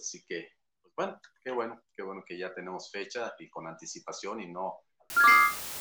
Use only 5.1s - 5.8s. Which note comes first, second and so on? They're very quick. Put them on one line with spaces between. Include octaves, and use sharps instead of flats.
F6 G#6 D6 C7 D#6